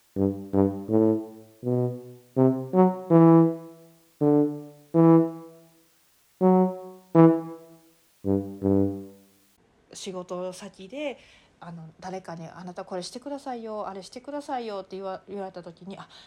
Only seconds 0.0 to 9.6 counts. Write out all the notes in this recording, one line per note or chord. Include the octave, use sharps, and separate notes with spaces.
G2
G2
A2
B2
C3
F#3
E3
D3
E3
F#3
E3
G2
G2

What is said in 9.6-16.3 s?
仕事先であの誰かに「あなたこれしてくださいよあれしてくださいよ」って言われた時に「あ